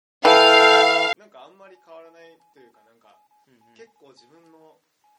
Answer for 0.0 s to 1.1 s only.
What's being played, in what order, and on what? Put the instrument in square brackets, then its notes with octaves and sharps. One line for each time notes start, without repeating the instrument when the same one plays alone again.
[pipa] E3 [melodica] A4 G5 [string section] F5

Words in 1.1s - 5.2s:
なんかあんまり変わらないというかなんか結構自分の